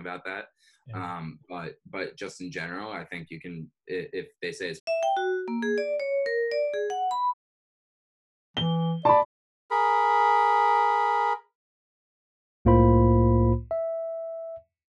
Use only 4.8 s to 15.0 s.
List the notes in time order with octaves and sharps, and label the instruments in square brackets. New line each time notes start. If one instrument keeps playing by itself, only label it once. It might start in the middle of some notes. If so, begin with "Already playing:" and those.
[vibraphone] E5
G5
F#4
A#3
G#4
D5
C#5
A#4
D5
G#4
F#5
B5
[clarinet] E3 [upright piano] G7
[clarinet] D5 [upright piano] A5 B5
[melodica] G#4 A#4 B5
[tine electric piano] C2 A2 A#3 F4 C5 B5
E5